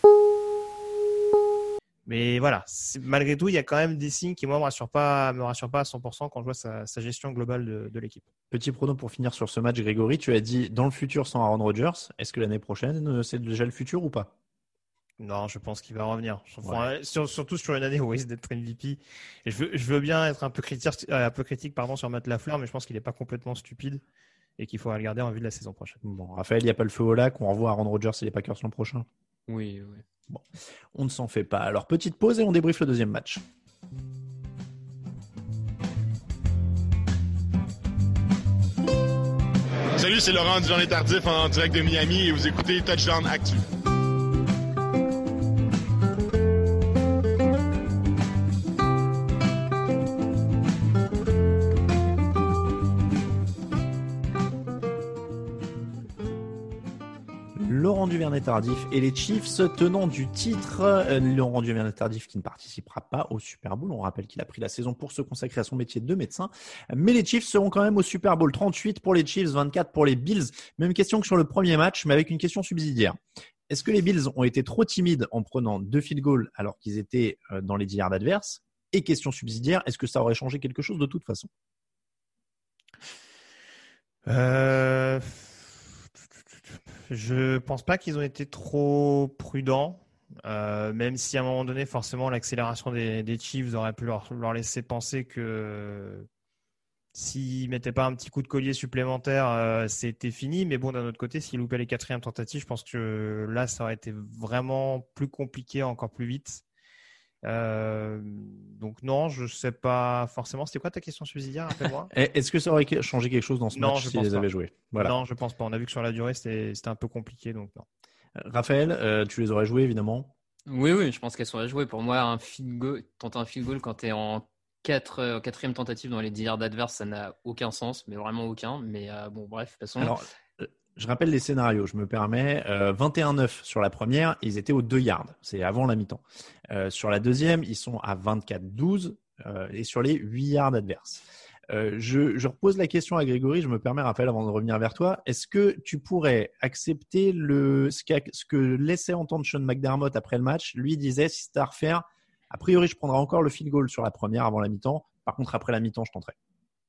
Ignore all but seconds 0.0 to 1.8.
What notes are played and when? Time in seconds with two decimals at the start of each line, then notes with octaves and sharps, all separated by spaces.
0.04 G#4
1.33 G#4